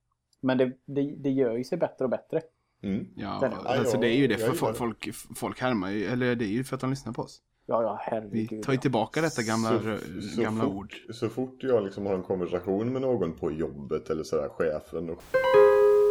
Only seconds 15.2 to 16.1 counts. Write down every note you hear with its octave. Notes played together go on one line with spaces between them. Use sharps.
C5
B5
G#4